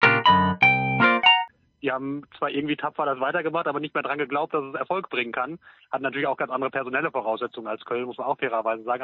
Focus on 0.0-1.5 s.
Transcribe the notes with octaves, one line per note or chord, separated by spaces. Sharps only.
A#2 C#3 D4 F4 G4 A#4
F#2 D3 D#5 B5
C2 G5
A#3 F4 A#4 C5 D5
F#5 A#5